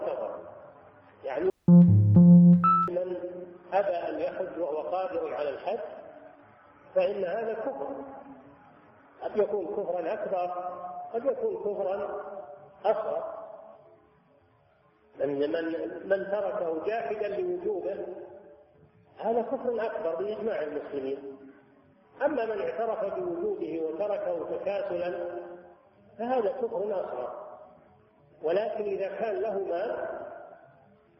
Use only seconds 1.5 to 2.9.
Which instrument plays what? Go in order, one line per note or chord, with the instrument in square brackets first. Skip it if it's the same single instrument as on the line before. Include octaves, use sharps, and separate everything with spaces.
[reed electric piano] F3
G#2
F3
E6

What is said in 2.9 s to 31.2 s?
من أبى أن يحج وهو قادر على الحج فإن هذا كفر. قد يكون كفرا أكبر قد يكون كفرا أصغر. من من من تركه جاحدا لوجوبه هذا كفر أكبر بإجماع المسلمين. أما من اعترف بوجوده وتركه تكاسلا فهذا كفر أصغر. ولكن إذا كان له مال